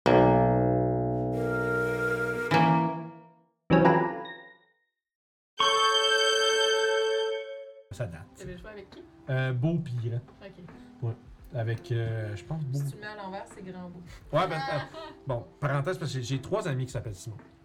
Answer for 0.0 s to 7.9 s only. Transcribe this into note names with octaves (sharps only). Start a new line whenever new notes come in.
B1 A#3
A#4
E3 A#3 C#4
C3 E3 F#3 C4 C#4
F4 G4 A4 B4 G#5 A#5
A#6
A4 C#5 C#6 G6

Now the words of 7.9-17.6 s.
Ça date. Tu avais joué avec qui? Euh, beau pire. Ok. Avec, euh, je pense, beau. Si tu mets à l'envers, c'est grand beau. Ouais, ben, euh, bon, parenthèse, parce que j'ai trois amis qui s'appellent Simon.